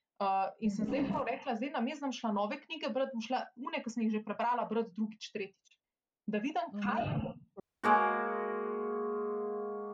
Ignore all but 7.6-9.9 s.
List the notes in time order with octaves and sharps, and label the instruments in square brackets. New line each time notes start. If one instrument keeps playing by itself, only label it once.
[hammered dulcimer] G#3 A#3 F#4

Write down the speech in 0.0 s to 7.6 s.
Uh, in sem zdaj rekla, zdaj nam je znam šla nove knjige, brati bom šla, une, ki sem jih že prebrala, brati drugič, tretjič. Da vidim, kaj,